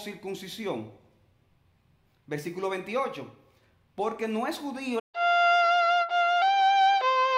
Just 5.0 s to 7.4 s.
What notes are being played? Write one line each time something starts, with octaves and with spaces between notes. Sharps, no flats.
F5
F5
G5
C5